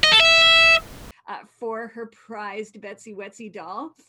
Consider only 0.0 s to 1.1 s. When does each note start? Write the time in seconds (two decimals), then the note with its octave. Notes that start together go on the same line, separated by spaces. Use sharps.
0.04 D#5
0.12 A4
0.20 E5